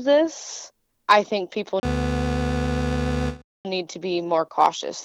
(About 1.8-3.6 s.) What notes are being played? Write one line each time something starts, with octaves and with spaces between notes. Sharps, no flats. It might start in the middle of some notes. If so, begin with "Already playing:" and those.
D2 B3